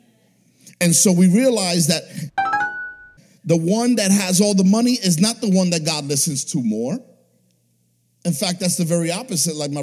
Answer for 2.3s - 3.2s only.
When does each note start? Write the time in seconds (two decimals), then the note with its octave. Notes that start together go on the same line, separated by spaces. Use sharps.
2.38 G5
2.45 E6
2.53 G#5
2.60 F#6